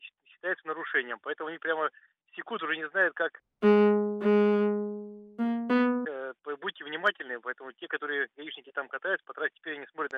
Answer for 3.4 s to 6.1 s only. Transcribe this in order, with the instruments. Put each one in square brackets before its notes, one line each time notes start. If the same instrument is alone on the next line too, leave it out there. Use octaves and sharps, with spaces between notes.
[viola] G#3
G#3
A#3
B3